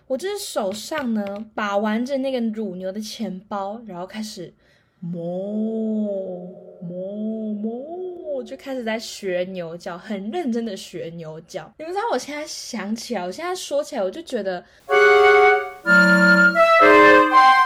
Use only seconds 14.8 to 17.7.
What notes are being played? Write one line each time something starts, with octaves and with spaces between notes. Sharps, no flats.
G4 G#4 C#5 F5 F#5
F#3 A3 E4 D5 F6
E5
D#4 G#4 C5 D5
F#5 G5 C6